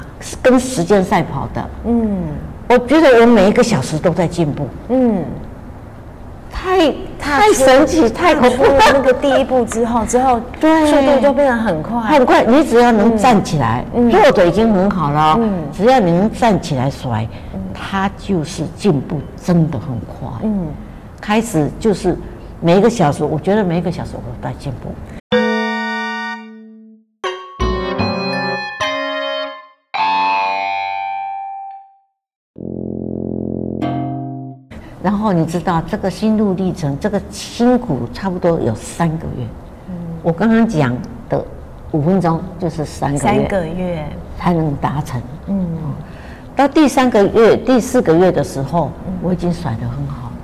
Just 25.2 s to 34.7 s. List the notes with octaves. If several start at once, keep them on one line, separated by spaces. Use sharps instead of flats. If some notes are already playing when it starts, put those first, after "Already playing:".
A3 B4 F#5 A#5 D6
F#4 C5 A#5 C#6
A#1 A2 C3 F#3 G3 F#4 C6
G2 A3 B3 G#5
A6
C#4 D#5 G5 G#5 C6 A#6 C7
G5 A5
F1
C3 D#4 F5